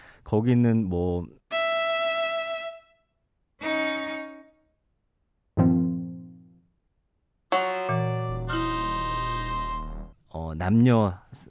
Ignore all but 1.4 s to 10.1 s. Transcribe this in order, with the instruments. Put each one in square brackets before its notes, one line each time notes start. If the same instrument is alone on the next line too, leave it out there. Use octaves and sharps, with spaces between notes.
[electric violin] E5
[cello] C#4 D#4
[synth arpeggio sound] G2 A#2 D#3 F3 C4
[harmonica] F3 [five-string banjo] F#3
[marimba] A#2 E3 [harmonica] D5
[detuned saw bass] D#1
[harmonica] D#4 C5 [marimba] E4 F6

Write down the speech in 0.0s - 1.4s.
거기 있는 뭐